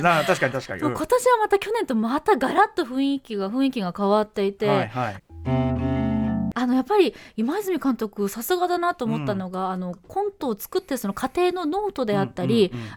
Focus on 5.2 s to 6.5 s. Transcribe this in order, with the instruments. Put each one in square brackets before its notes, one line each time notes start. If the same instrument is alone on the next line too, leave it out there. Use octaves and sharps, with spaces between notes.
[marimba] E2
[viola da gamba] C3 [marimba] B3
[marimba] E2
[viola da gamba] C3 [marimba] C#4
[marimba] A3
A3
F#3